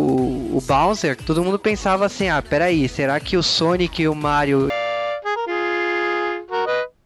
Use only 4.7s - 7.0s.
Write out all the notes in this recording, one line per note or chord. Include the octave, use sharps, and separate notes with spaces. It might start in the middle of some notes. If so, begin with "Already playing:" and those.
Already playing: D5 F5
G#4
A#4
F4 G#4
F#4 A#4
B4 D#5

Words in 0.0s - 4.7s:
o Bowser, todo mundo pensava assim, ah, peraí, será que o Sonic e o Mario